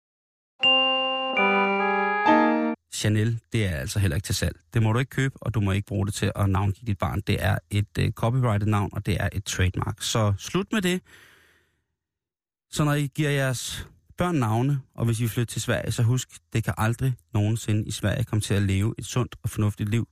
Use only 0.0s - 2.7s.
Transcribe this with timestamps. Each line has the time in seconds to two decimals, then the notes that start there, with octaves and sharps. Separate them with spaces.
0.63 C4 F7
1.37 G3 B3 D7
1.80 G#4
2.26 A#3 D#4 A5